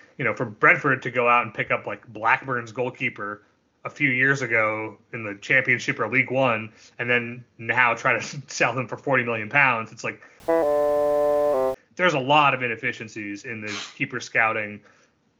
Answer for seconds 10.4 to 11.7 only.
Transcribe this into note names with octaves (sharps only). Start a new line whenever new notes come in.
E3
D3
C3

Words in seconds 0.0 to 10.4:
you know, for Brentford to go out and pick up like Blackburn's goalkeeper a few years ago in the Championship or League One, and then now try to sell him for forty million pounds, it's like